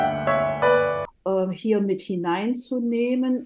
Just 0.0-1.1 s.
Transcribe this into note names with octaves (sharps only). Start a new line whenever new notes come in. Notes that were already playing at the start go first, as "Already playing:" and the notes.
Already playing: D2 D3 G3 E5 F#5 G5
C#5 E5
B4 D5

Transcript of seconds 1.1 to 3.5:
äh, hier mit hineinzunehmen.